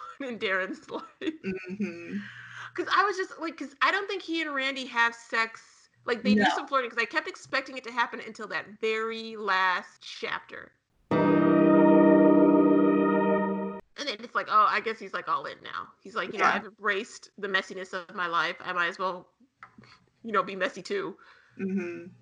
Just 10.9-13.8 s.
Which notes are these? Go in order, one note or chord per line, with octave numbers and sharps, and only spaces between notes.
G2 E3 G3 D#4 A#4 D#5